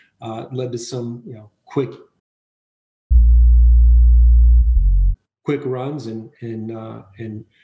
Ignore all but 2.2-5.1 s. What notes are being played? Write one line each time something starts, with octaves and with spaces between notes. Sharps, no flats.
A#1
F#1